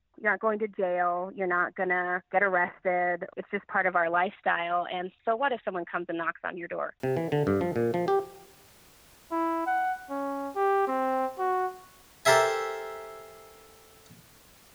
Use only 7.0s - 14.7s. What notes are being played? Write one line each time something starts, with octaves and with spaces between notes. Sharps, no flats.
C3
E3
D3
G2
F3
A#2
F3
G4
E4
F#5
C#4
G4
C4
F#4
G4 A4 A#4 C5 E5 G#5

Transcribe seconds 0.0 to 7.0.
You're not going to jail. You're not going to get arrested. It's just part of our lifestyle. And so what if someone comes and knocks on your door?